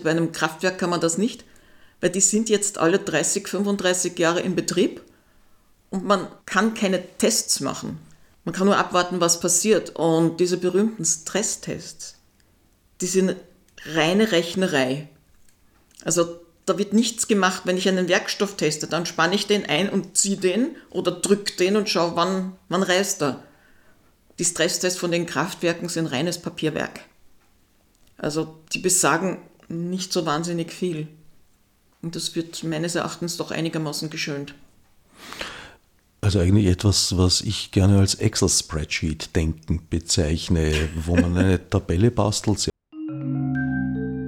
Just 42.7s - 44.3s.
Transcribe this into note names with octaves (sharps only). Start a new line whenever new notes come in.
D#4
C#3
C4
D2
G6
G3
A4
C4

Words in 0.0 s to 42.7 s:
Bei einem Kraftwerk kann man das nicht, weil die sind jetzt alle 30, 35 Jahre in Betrieb und man kann keine Tests machen. Man kann nur abwarten, was passiert. Und diese berühmten Stresstests, die sind reine Rechnerei. Also da wird nichts gemacht. Wenn ich einen Werkstoff teste, dann spanne ich den ein und ziehe den oder drücke den und schaue, wann, wann reißt er. Die Stresstests von den Kraftwerken sind reines Papierwerk. Also die besagen nicht so wahnsinnig viel. Und das wird meines Erachtens doch einigermaßen geschönt. Also eigentlich etwas, was ich gerne als Excel-Spreadsheet-Denken bezeichne, wo man eine Tabelle bastelt, sie